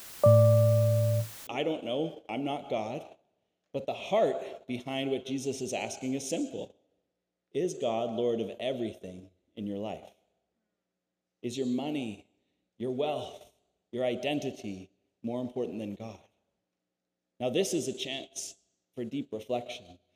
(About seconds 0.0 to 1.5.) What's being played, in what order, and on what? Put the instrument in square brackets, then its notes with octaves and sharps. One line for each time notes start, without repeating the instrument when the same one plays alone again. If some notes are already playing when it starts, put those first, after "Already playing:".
[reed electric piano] A2 D5